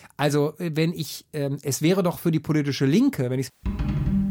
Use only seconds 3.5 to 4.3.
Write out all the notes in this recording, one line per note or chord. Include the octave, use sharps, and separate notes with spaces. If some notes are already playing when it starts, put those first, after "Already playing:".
G#3
D3
D#3
F3
G3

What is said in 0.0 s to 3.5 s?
also äh, wenn ich, ähm, es wäre doch für die politische Linke, wenn ich es